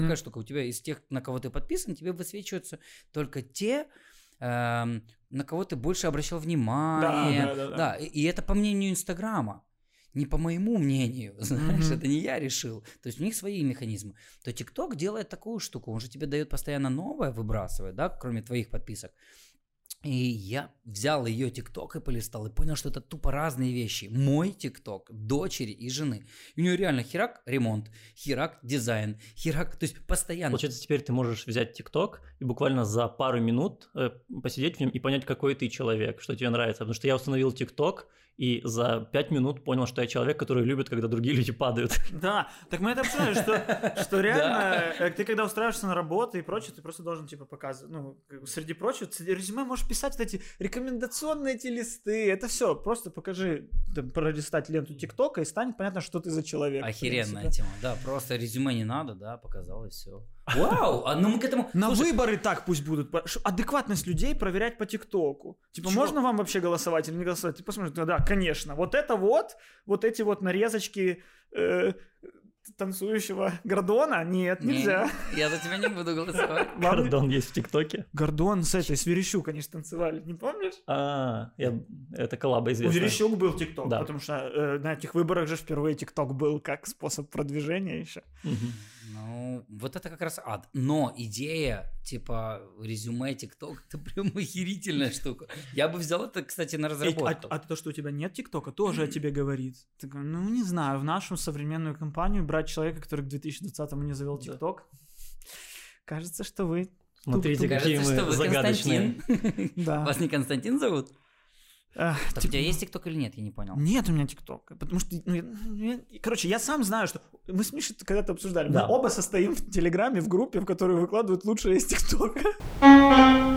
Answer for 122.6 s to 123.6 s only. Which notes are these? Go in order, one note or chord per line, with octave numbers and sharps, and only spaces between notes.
C#4
C4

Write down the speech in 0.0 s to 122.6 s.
какая штука? У тебя из тех, на кого ты подписан, тебе высвечиваются только те, эм, на кого ты больше обращал внимание. Да, да, да, да. и, и это по мнению Инстаграма. Не по моему мнению, знаешь, Мгм. это не я решил. То есть у них свои механизмы. То ТикТок делает такую штуку, он же тебе дает постоянно новое, выбрасывает, да, кроме твоих подписок. И я взял ее ТикТок и полистал, и понял, что это тупо разные вещи. Мой ТикТок, дочери и жены. И у нее реально херак ремонт, херак дизайн, херак, то есть постоянно. Получается, теперь ты можешь взять ТикТок и буквально за пару минут э, посидеть в нем и понять, какой ты человек, что тебе нравится. Потому что я установил ТикТок и за пять минут понял, что я человек, который любит, когда другие люди падают. Да, так мы это обсуждали, что, что реально, э, ты когда устраиваешься на работу и прочее, ты просто должен, типа, показывать, ну, среди прочего, резюме можешь писать вот эти рекомендационные эти листы, это все, просто покажи, там, пролистать ленту ТикТока и станет понятно, что ты за человек. Охеренная тема, да, просто резюме не надо, да, показал и все. Вау, а ну мы к этому... На Слушай, выборы так пусть будут. Адекватность людей проверять по ТикТоку. Типа, Чё? можно вам вообще голосовать или не голосовать? Ты посмотришь, да, да, конечно. Вот это вот, вот эти вот нарезочки э, танцующего Гордона? Нет, не, нельзя. Я за тебя не буду голосовать. Гордон есть в ТикТоке. Гордон с этой, с Верещук, они же танцевали, не помнишь? А, я- это коллаба У известная. Верещук был ТикТок, Да. потому что э, на этих выборах же впервые ТикТок был как способ продвижения еще. Ну, вот это как раз ад. Но идея, типа, резюме, ТикТок, это прям охерительная штука. Я бы взял это, кстати, на разработку. а, а то, что у тебя нет ТикТока, тоже о тебе говорит. Ну, не знаю, в нашу современную компанию брать человека, который к 2020-му не завел Да. ТикТок, кажется, что вы... Смотрите, Тут- какие Кажется, что мы вы загадочные. Константин. Да. Вас не Константин зовут? Так тип- у тебя есть ТикТок или нет? Я не понял. Нет у меня ТикТока, потому что... ну, я- я- короче, я сам знаю, что... Мы с Мишей когда-то обсуждали. Да. Мы оба состоим в Телеграме, в группе, в которой выкладывают лучшее из ТикТока.